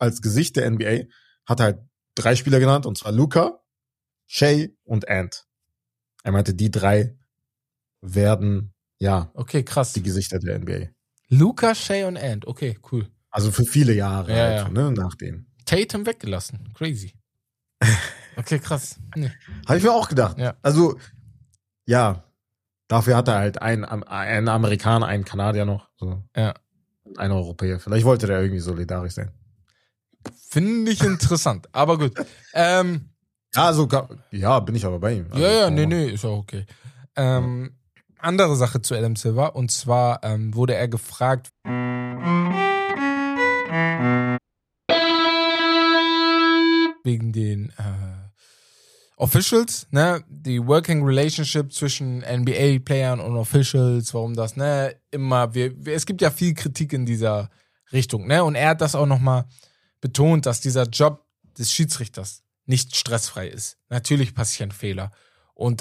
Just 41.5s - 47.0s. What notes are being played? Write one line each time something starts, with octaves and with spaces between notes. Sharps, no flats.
B2
F3
G4
C#4
B4
E3
B2
E4 E5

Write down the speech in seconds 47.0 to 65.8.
wegen den äh, Officials, ne, die Working Relationship zwischen NBA-Playern und Officials, warum das, ne, immer, wir, wir, es gibt ja viel Kritik in dieser Richtung, ne, und er hat das auch nochmal betont, dass dieser Job des Schiedsrichters nicht stressfrei ist. Natürlich passieren Fehler. Und